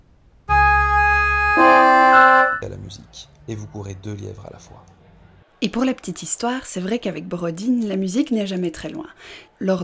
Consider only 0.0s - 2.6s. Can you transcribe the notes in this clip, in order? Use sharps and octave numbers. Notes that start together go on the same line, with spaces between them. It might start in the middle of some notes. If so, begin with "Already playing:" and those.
C#2 G#4 G#5
C4 E4 C5 D5
E6 F#6 A6